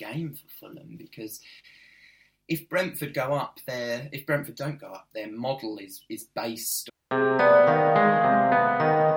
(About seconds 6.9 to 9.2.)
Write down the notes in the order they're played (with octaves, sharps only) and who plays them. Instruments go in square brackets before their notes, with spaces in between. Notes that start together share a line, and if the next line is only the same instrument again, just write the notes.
[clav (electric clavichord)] C3 [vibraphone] G#4
[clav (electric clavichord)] B3 [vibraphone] D5
[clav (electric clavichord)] D#3 [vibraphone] F5
[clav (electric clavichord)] G#3
C3
B3
[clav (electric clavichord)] D#3 [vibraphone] D#5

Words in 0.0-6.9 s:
game for Fulham because if Brentford go up, their if Brentford don't go up, their model is is based